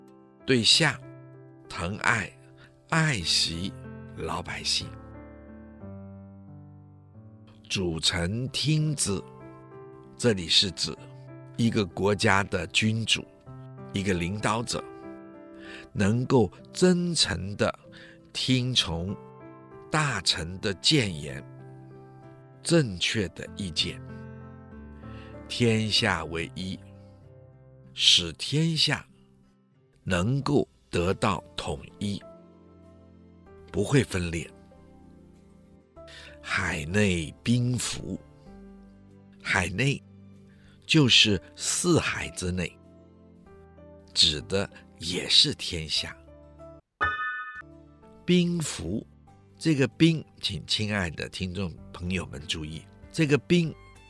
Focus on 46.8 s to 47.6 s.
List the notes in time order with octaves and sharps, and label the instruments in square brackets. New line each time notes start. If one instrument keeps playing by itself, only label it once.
[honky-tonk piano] D#6 F#6 A6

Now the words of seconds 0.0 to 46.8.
对下疼爱、爱惜。老百姓，主臣听之，这里是指一个国家的君主，一个领导者，能够真诚地听从大臣的谏言，正确的意见，天下为一，使天下能够得到统一。不会分裂。海内兵服，海内就是四海之内，指的也是天下。